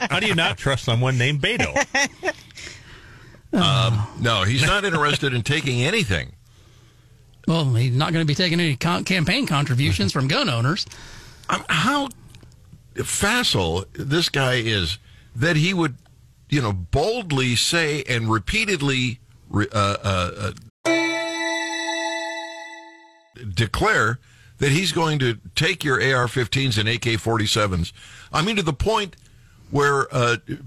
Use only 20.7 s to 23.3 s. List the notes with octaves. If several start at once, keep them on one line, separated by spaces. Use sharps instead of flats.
E4 A5 B6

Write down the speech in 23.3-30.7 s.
declare that he's going to take your AR-15s and AK-47s. I mean, to the point where uh,